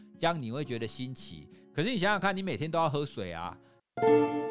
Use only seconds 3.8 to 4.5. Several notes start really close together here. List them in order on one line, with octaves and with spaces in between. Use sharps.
F5 A4 D4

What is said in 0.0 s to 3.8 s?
这样你会觉得新奇。可是你想想看，你每天都要喝水啊，